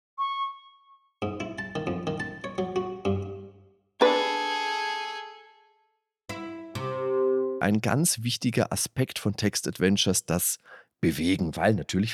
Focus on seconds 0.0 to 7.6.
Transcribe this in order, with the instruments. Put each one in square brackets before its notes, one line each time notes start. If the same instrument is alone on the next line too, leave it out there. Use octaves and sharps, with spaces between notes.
[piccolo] C#6
[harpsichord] G#2
E4
A5
D#3
F2
D#3
A5
C#5
F#3
F#4
G2
[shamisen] D4 B4 [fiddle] G#4 A4
[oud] E4
C3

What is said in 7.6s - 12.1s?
ein ganz wichtiger Aspekt von Text Adventures das bewegen, weil natürlich,